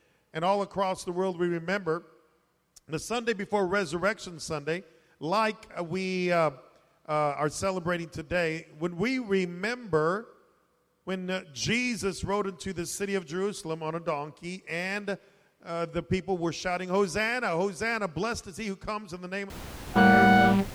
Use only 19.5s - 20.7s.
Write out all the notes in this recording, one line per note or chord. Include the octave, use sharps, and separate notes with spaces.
A2 G3 A#3 F#5 F#6